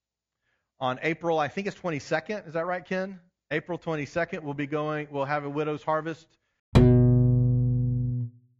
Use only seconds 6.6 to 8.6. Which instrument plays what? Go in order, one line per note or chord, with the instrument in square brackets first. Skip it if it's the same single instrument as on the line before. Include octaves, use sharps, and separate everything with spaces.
[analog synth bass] G1 [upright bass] B2